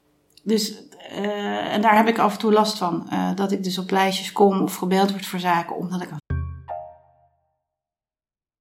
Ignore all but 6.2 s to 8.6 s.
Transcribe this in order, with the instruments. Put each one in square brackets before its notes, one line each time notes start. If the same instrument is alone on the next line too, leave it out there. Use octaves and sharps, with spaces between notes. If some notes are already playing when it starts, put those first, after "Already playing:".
[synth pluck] E2 C3 C#6 G6 D7
D#5 F5 G5 A5 A#5